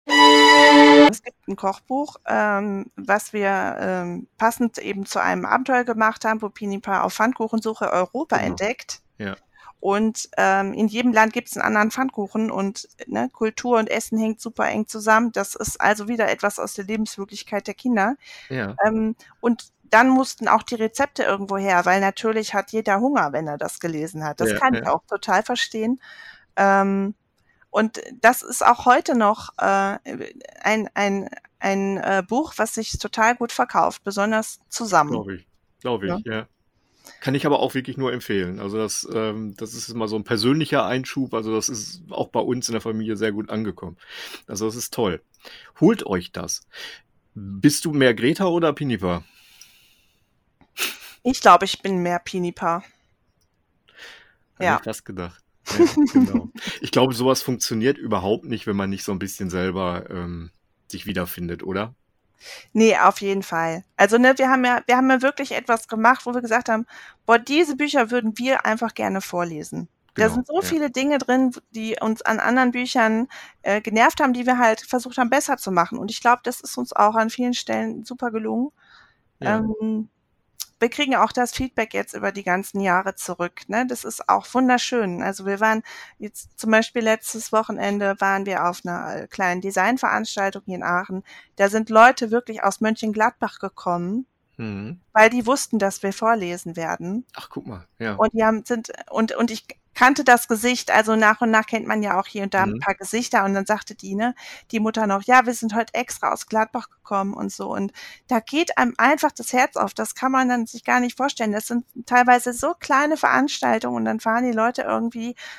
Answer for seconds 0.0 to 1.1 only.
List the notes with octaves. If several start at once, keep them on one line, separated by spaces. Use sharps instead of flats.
D4 A4 B5